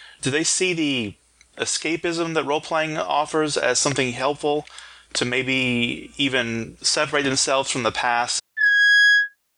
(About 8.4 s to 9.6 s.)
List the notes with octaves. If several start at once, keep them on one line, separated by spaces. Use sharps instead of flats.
G#6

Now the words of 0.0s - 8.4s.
do they see the escapism that role playing offers as something helpful to maybe even separate themselves from the past